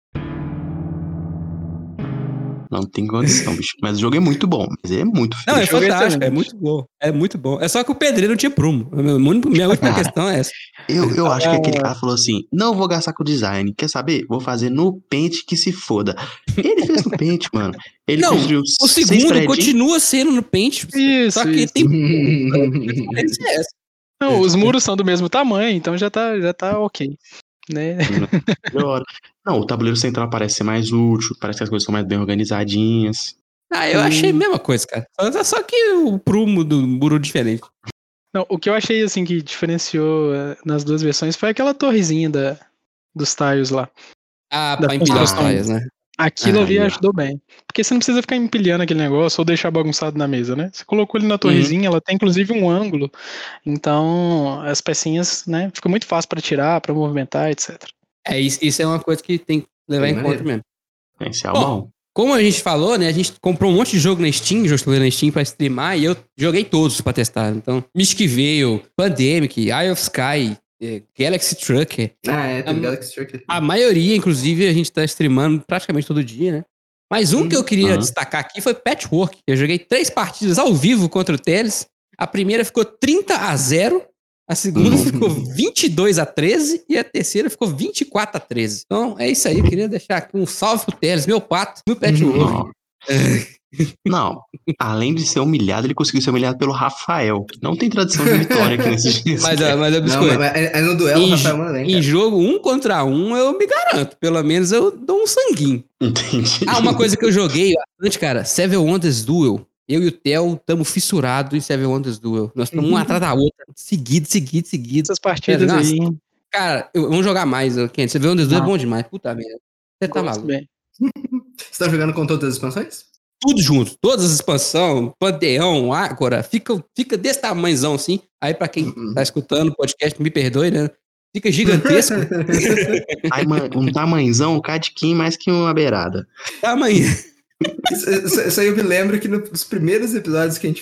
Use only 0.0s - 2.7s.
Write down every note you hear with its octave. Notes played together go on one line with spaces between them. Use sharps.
F#1 E2 D3 E3
C3 D#3 G#3